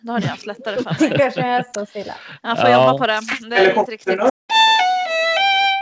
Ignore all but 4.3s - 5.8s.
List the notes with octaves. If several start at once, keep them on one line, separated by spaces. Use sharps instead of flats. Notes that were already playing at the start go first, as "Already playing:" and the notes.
A5
F#5
E5
G5